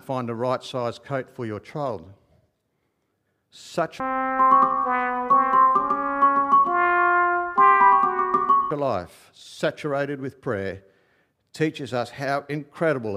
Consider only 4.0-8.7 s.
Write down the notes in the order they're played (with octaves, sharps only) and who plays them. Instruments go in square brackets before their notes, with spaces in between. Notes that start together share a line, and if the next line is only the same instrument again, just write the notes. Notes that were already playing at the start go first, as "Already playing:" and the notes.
Already playing: [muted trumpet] C4
[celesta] C6
C#6
D6
[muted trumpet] B3
[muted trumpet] C4 [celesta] C#6
[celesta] C6
[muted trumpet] C#4 [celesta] D6
[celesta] D6
C#6
C#6
C#6
[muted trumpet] F4 [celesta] C#6
[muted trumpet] G4 [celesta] C6
[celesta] B5
C#6
[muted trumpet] F#4 [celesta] D6
[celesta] D6
D6
C#6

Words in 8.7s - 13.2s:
a life, saturated with prayer, teaches us how incredible